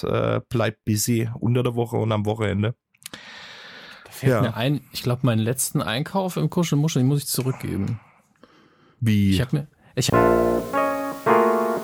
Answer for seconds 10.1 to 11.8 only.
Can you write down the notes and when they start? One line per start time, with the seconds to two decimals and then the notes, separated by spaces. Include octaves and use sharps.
10.12 A#1 F4 E5 F#5 A5
10.73 C#4 C#5 D#5
11.26 A3 A#3 F4 F#4 G#4 A#4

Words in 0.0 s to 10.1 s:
äh, bleibt busy unter der Woche und am Wochenende. Da fällt ja. mir ein, ich glaube, meinen letzten Einkauf im Kuschelmuschel, den muss ich zurückgeben. Wie? Ich habe mir, ich